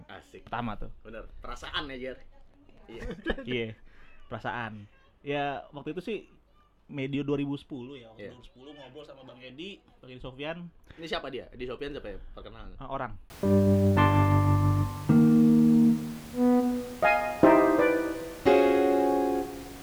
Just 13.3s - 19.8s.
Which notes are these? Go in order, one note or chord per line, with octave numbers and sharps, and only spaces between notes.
G2 G3
G1 D4 A5 C6 D6
D#3 A#3
B3
D#5 F5 G#5
D#4 E4 G4 C5 D5 E5
B4 D5
C#4 F4 F#4 G#4 C5 C#5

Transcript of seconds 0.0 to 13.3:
Asik. Pertama tuh. Bener. Perasaan ya, Jer. Iya. Iya, perasaan. Ya waktu itu sih medio 2010 ya. Waktu Iya. 2010 ngobrol sama Bang Edi, Bang Edi Sofyan, Ini siapa dia? Di Sofian siapa ya? Perkenalan. ah, orang.